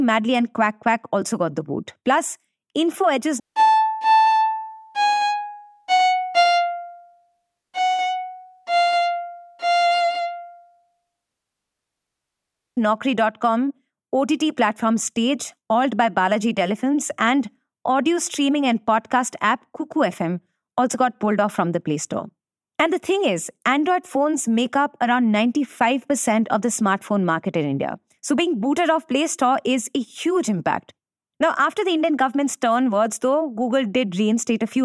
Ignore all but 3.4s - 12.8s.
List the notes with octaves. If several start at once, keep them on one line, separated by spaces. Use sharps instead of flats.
A5
A5
G#5
F#5
F5
F#5
F5
F5